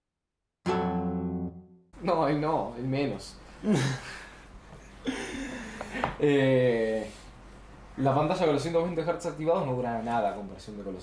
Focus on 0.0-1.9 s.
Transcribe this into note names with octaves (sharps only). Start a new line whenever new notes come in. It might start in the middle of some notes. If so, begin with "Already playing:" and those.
F2 F#3 F#4 A4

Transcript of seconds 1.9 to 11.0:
No, él no, él menos. Eh, la pantalla con los 120 Hz activados no dura nada a comparación de con los